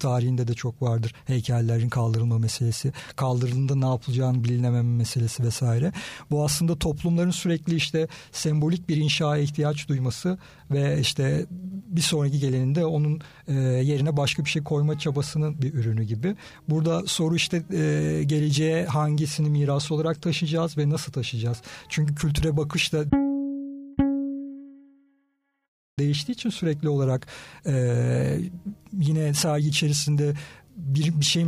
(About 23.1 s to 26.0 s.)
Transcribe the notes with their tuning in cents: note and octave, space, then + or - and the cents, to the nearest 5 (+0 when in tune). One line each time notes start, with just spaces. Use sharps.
C#4 +5
C#4 +0